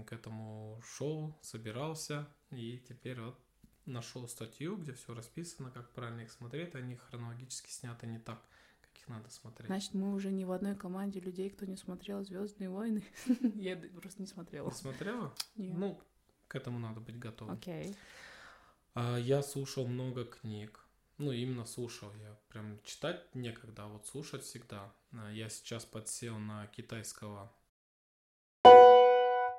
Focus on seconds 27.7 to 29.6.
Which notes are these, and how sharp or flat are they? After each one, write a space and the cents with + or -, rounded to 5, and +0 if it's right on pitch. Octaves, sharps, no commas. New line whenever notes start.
B4 +0 F#5 +0